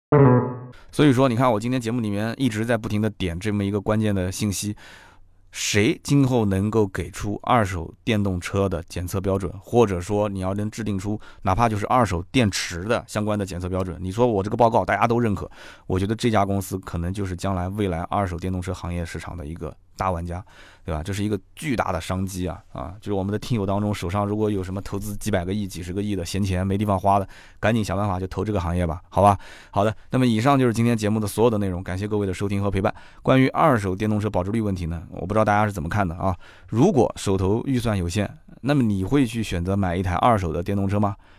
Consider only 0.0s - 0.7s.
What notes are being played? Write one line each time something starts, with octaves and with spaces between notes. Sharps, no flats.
D3
C#3
B2